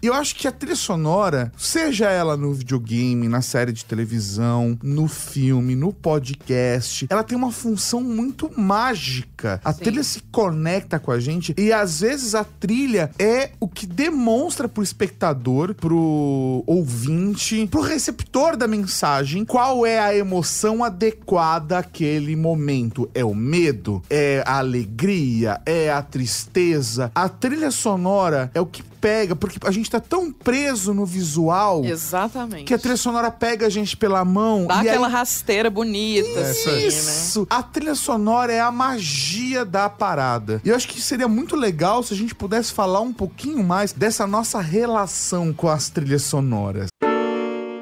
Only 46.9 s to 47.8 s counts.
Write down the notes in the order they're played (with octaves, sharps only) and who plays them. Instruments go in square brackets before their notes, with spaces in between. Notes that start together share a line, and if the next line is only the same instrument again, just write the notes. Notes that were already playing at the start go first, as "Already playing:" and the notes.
[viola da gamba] A#3 [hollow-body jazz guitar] D4 [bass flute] F#4 [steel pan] A4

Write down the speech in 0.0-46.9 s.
E eu acho que a trilha sonora, seja ela no videogame, na série de televisão, no filme, no podcast, ela tem uma função muito mágica. A Sim. trilha se conecta com a gente e às vezes a trilha é o que demonstra pro espectador, pro ouvinte, pro receptor da mensagem qual é a emoção adequada àquele momento. É o medo? É a alegria? É a tristeza? A trilha sonora é o que pega, porque a gente tá tão preso no visual. Exatamente. Que a trilha sonora pega a gente pela mão. Dá aquela aí... rasteira bonita. Isso. Assim, Isso. Né? A trilha sonora é a magia da parada. E eu acho que seria muito legal se a gente pudesse falar um pouquinho mais dessa nossa relação com as trilhas sonoras.